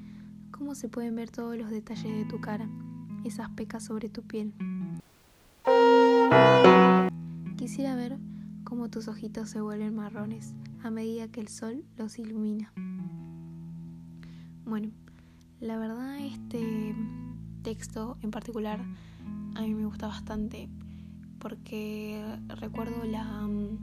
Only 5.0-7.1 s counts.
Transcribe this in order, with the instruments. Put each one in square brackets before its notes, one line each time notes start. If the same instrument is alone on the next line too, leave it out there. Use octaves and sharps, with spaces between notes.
[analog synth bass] C4 [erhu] A#4
[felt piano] C2 [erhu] B4
[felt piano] F#3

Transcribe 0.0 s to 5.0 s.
Cómo se pueden ver todos los detalles de tu cara, esas pecas sobre tu piel.